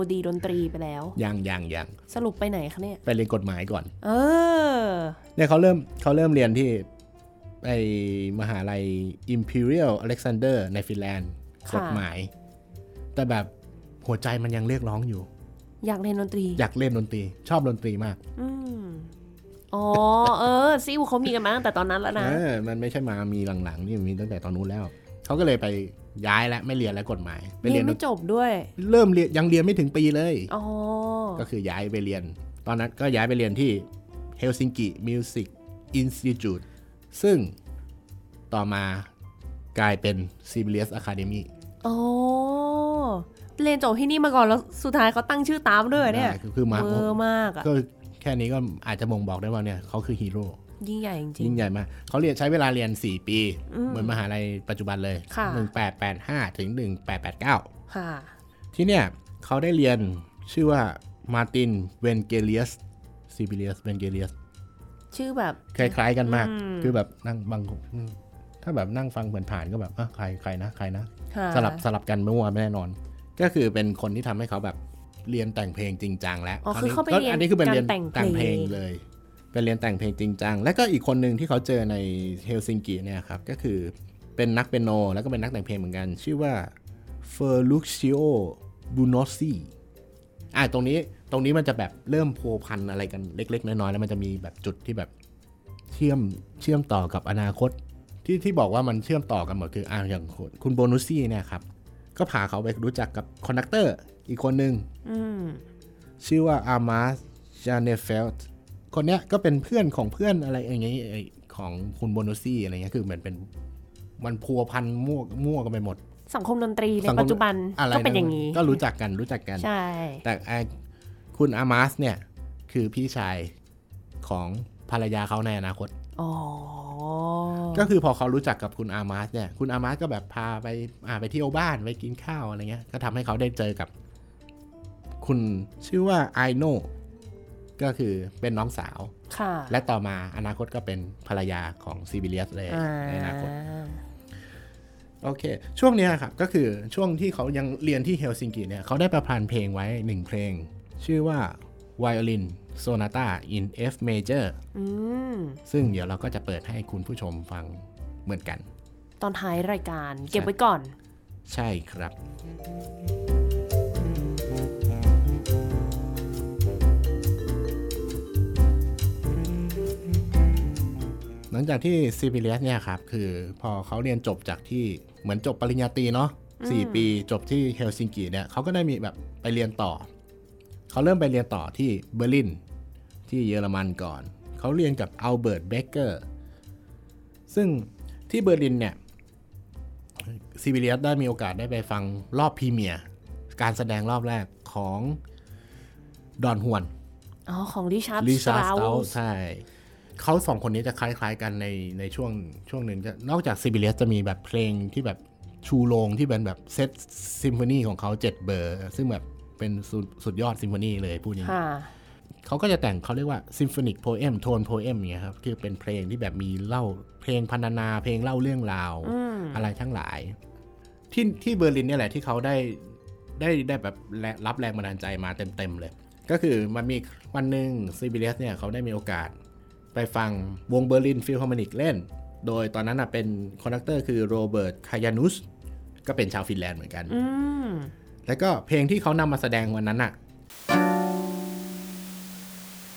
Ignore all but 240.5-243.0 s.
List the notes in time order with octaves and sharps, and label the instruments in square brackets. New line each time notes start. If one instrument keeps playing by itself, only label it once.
[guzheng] F#3 D4 F4 D5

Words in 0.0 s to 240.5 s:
ดีดนตรีไปแล้ว ยังยังยังสรุปไปไหนคะเนี่ย ไปเรียนกฎหมายก่อน เออเนี่ยเขาเริ่มเขาเริ่มเรียนที่ไอมหาลัย Imperial Alexander ในฟินแลนด์ ค่ะกฎหมายแต่แบบหัวใจมันยังเรียกร้องอยู่อยากเรียนดนตรี อยากเล่นดนตรี ชอบดนตรีมากอืมอ๋อเออ ซิวเขามีกันมาตั้งแต่ตอนนั้นแล้วนะเออมันไม่ใช่มามีหลังๆ นี่มีตั้งแต่ตอนนู้นแล้วเขาก็เลยไปย้ายแล้วไม่เรียนแล้วกฎหมาย ไปเรีเรียยนนไม่จบด้วยเริ่มเรียนยังเรียนไม่ถึงปีเลยอ๋อก็คือย้ายไปเรียนตอนนั้นก็ย้ายไปเรียนที่ Helsinki Music Institute ซึ่งต่อมากลายเป็น Sibelius Academy โอ้เรียนจบที่นี่มาก่อนแล้วสุดท้ายเขาตั้งชื่อตามด้วยเนี่ยได้คือคือมาเวอร์มากอะก็แค่นี้ก็อาจจะบ่งบอกได้ว่าเนี่ยเขาคือฮีโร่ ยิ่งใหญ่จริงยิ่งใหญ่มากเขาเรียนใช้เวลาเรียน 4 ปี เหมือนมหาลัยปัจจุบันเลยค่ะ 1885 ถึง 1889ๆค่ะ ที่เนี่ยเขาได้เรียนชื่อว่ามาร์ตินเวนเกเลียสซิบิเลียสเวนเกเลียสชื่อแบบ คล้าย ๆ กันมากอืมคือแบบนั่งบางอืมถ้าแบบนั่งฟังผ่านๆก็แบบอะใครใครนะใครนะค่ะสลับสลับกันมั่วแน่นอนก็คือเป็นคนที่ทำให้เขาแบบเรียนแต่งเพลงจริงจังแล้วอ๋อคือเขาไปก็เรียนอันนี้คือเป็นเรียนการแต่งแต่งเพเพลลงงเลยเป็นเรียนแต่งเพลงจริงจัง แล้วก็อีกคนหนึ่งที่เขาเจอในเฮลซิงกิเนี่ยครับ ก็คือเป็นนักเปียโน แล้วก็เป็นนักแต่งเพลงเหมือนกัน ชื่อว่าเฟอร์ลูชิโอบูโซนีอะตรงนี้ตรงนี้มันจะแบบเริ่มพัวพันอะไรกันเล็ก ๆ น้อยๆแล้วมันจะมีแบบจุดที่แบบเชื่อมเชื่อมต่อกับอนาคตที่ที่บอกว่ามันเชื่อมต่อกันหมดคืออ่าอย่างคุณคุณบูโซนีเนี่ยครับ ก็พาเขาไปรู้จักกับ conductor อีกคนหนึ่งอืมชื่อว่าอาร์มาสจาเนเฟลต์คนเนี้ยก็เป็นเพื่อนของเพื่อนอะไรอย่างเงี้ยไอ้ของคุณบูโซนีอะไรเงี้ยคือเหมือนเป็นมันพัวพันมั่วมั่วกันไปหมดสังคมดนตรีในสังคมปัจจุบันอะไรก็เป็นอย่างนี้ก็รู้จักกันรู้จักกันใช่แต่ไอ้คุณอาร์มาสเนี่ยคือพี่ชายของภรรยาเขาในอนาคตอ๋อก็คือพอเขารู้จักกับคุณอาร์มาสเนี่ยคุณอาร์มาสก็แบบพาไปอ่าไปเที่ยวบ้านไปกินข้าวอะไรเงี้ย ก็ทำให้เขาได้เจอกับคุณชื่อว่าไอโนก็คือเป็นน้องสาวค่ะและต่อมาอนาคตก็เป็นภรรยาของซีบิเลียสเลยอ่าในอนาคตโอเคช่วงเนี้ยครับ ก็คือช่วงที่เขายังเรียนที่เฮลซิงกิเนี่ยเขาได้ประพันธ์เพลงไว้หนึ่งเพลงชื่อว่า Violin Sonata in F Major อืมซึ่งเดี๋ยวเราก็จะเปิดให้คุณผู้ชมฟังเหมือนกันตอนท้ายรายการเก็บไว้ก่อนใช่ครับหลังจากที่ซีบิเลียสเนี่ยครับ คือพอเขาเรียนจบจากที่เหมือนจบปริญญาตรีเนาะสี่ปีจบที่เฮลซิงกิเนี่ยเขาก็ได้มีแบบไปเรียนต่อเขาเริ่มไปเรียนต่อที่เบอร์ลินที่เยอรมันก่อนเขาเรียนกับอัลเบิร์ตเบเกอร์ซึ่งที่เบอร์ลินเนี่ยซีบิเลียสได้มีโอกาสได้ไปฟัง รอบ premiere การแสดงรอบแรกของดอนฮวนอ๋อ ของริชาร์ดลิสชาร์ตราสวเตาส์ใช่เขาสองคนนี้จะคล้าย ๆ กันในในช่วงช่วงหนึ่งจะนอกจากซิบิเลียสจะมีแบบเพลงที่แบบชูโรงที่เป็นแบบเซตซิมโฟนีของเขาเจ็ดเบอร์ ซึ่งแบบเป็นสุดสุดยอดซิมโฟนีเลยพูดอย่างนี้ค่ะ เขาก็จะแต่งเขาเรียกว่า symphonic poem tone poem เนี่ยครับคือเป็นเพลงที่แบบมีเล่า เพลงพรรณนา เพลงเล่าเรื่องราวอืมอะไรทั้งหลายที่ที่เบอร์ลินเนี่ยแหละที่เขาได้ได้ได้แบบแลรับแรงบันดาลใจมาเต็มๆเลยก็คือมันมีวันหนึ่งซีบิเลียสเนี่ยเขาได้มีโอกาสไปฟังวงเบอร์ลินฟิลฮาร์โมนิกเล่นโดยตอนนั้นน่ะเป็น conductor คือโรเบิร์ตคายานุส ก็เป็นชาวฟินแลนด์เหมือนกันอืมแล้วก็เพลงที่เขานำมาแสดงวันนั้นน่ะ